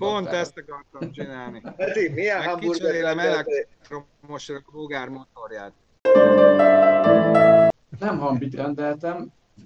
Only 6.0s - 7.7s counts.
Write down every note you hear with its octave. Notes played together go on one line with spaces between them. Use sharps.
C5
G2 D3 D5
C5
D5
E5
E5
A2 E3 D5
E5